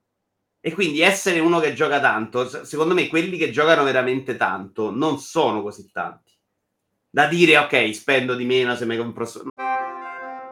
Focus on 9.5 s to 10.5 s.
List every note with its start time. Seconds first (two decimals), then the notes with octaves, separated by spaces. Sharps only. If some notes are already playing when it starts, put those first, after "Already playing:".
9.58 C4 G4 C5 G5
9.80 F4
10.01 C5 F5
10.22 C4